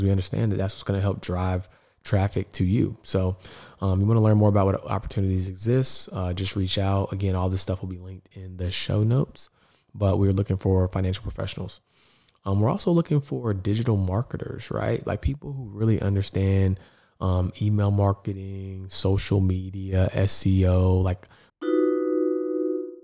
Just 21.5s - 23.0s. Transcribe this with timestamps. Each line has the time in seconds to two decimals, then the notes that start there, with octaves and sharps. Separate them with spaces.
21.61 D4 D#4 F4 F#4 B4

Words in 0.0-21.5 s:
we understand that that's what's going to help drive traffic to you. So, um, you want to learn more about what opportunities exist, uh, just reach out. Again, all this stuff will be linked in the show notes, but we're looking for financial professionals. Um, we're also looking for digital marketers, right? Like people who really understand um, email marketing, social media, SEO, like